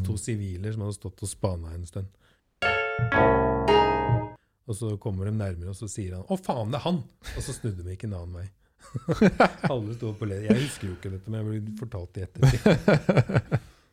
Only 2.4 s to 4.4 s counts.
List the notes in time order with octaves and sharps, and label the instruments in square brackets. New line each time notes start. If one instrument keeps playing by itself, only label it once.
[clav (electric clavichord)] A4 C#5 [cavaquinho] F5
[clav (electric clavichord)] C2 A2 C#4
[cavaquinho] D#4 G#4